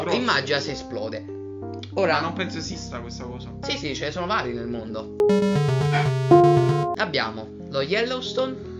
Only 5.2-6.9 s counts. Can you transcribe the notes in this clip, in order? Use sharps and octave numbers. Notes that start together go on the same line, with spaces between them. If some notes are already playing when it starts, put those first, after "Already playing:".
Already playing: G#4
G3
G3
D3
C3
D3
C3
D3 F4
D3
C3
D3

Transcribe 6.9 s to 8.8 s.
Abbiamo lo Yellowstone.